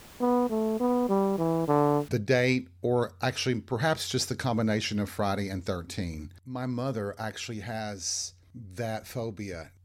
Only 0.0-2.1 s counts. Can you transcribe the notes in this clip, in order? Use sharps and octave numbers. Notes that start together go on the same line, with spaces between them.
B3
A3
B3
G3
E3
D3